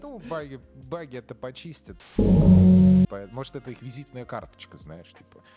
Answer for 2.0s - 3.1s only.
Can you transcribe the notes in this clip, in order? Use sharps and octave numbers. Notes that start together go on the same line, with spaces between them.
F#1 G#3
F#3
D#3
F#2 F#3
C#3